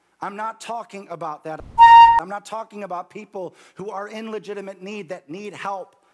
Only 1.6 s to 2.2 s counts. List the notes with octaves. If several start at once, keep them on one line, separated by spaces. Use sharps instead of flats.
A#5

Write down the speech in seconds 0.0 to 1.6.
I'm not talking about that.